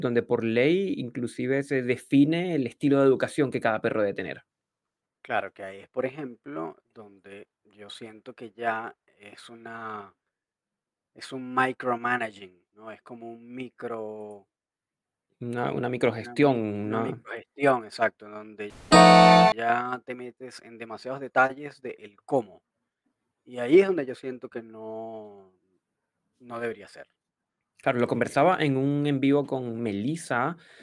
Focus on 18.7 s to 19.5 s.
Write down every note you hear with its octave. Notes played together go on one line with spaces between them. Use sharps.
F3 A3 D#4 B4 C#5 F#5 A5